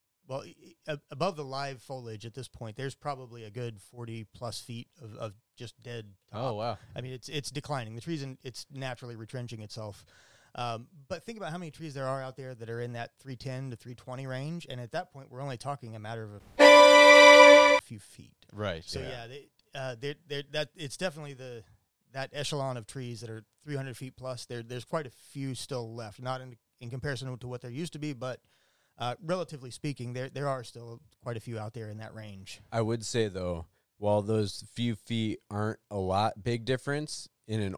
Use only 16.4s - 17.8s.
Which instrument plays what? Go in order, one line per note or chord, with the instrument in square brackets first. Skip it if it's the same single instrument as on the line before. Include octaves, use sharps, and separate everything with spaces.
[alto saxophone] D4 [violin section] C5 B5 D6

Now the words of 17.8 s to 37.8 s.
few feet. right? So Yeah. yeah, they, uh, they're, they're, that it's definitely the that echelon of trees that are 300 feet plus. There, there's quite a few still left. Not in, in comparison to what there used to be, but uh, relatively speaking, there there are still quite a few out there in that range. I would say though, while those few feet aren't a lot big difference in an